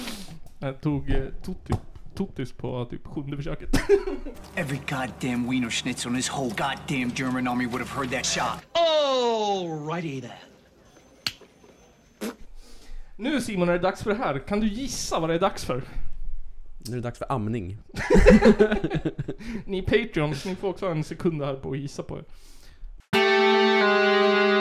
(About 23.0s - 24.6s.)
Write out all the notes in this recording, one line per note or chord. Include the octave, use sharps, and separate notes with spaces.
A3 G4
G#3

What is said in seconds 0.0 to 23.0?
Jag tog eh, Tutti, Tuttis på typ sjunde försöket. Every goddamn wiener schnitzel in this whole goddamn German army would have heard that shot. Alrighty then. Nu Simon är det dags för det här. Kan du gissa vad det är dags för? Nu är det dags för amning. Ni Patreons, ni får också en sekund här på att gissa på det.